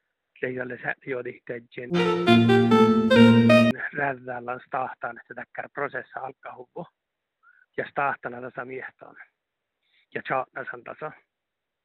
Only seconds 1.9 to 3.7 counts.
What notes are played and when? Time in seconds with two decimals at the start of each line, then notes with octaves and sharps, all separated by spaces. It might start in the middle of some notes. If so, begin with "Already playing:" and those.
Already playing: F3
1.99 A#4
2.05 A4
2.27 A#2 F4
2.49 G4
2.71 A3 A4
3.11 C5
3.16 A#2 A#4
3.49 D#5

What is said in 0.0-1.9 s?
leijalle sätiodihteen